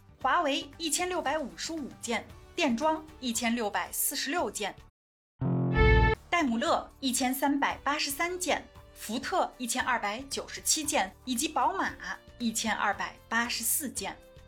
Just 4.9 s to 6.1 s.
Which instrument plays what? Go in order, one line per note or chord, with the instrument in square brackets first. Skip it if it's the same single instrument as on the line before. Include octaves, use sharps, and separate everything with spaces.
[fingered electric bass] C3 F3
[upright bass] A1 D2 [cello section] A4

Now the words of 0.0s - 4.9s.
华为一千六百五十五件，电装一千六百四十六件，